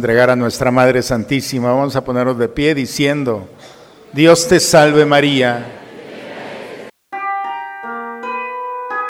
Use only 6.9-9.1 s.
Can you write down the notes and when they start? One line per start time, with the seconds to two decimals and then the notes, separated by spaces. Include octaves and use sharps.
7.12 G4
7.44 A#5
7.83 A#3
8.23 B4
8.90 G#4